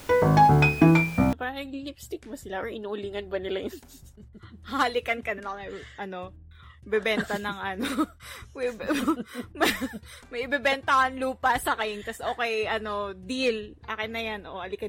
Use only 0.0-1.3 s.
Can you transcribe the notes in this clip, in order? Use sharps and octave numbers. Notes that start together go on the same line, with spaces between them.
B4
G#1
G#5
D2
D#7
E3
D7
C2